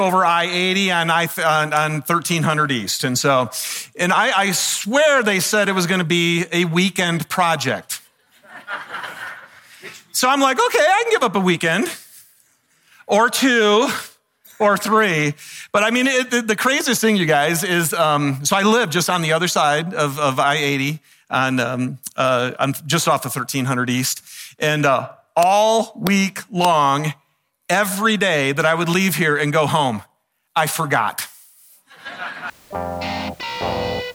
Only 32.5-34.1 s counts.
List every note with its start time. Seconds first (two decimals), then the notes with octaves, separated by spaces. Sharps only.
32.70 F2 G3 D5
33.01 G#2 C4
33.40 B4 A#5
33.61 B1 F2 A2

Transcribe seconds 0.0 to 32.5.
over I-80 on, I, on, on 1300 East. And so, and I, I swear they said it was going to be a weekend project. So I'm like, okay, I can give up a weekend or two or three. But I mean, it, the, the, craziest thing, you guys, is um, so I live just on the other side of, of I 80, on, um, uh, just off the 1300 East. And uh, all week long, every day that I would leave here and go home, I forgot.